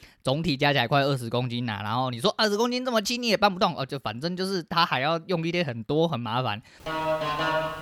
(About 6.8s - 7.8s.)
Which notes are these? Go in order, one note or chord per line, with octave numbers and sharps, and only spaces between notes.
D#3
D3
D#3